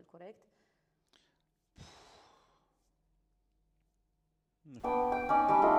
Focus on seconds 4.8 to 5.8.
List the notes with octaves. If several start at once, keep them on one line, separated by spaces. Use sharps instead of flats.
B3 D4 G5
G5
C#4 D#4 D5
G3 D4 G5 D6
A3 D#4 F4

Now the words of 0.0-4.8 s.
corect? Nu